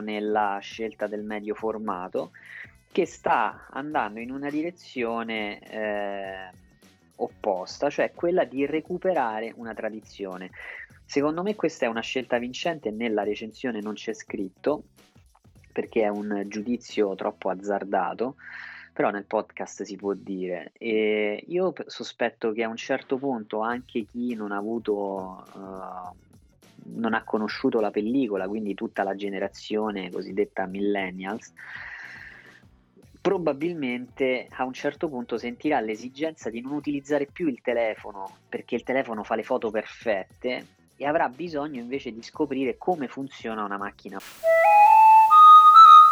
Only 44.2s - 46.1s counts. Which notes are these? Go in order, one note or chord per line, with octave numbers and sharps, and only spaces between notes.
E5
G#5
A5
D#6
E6
D#6